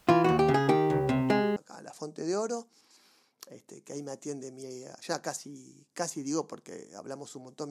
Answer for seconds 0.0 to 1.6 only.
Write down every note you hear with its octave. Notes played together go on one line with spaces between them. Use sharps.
E3 F4
D#2 F#4
G4
C#3
G#4
D#3 G4
C#2
C3
G#3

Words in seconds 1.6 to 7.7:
acá a la Fonte de Oro, este, que ahí me atiende mi, ya casi, casi digo porque hablamos un montón,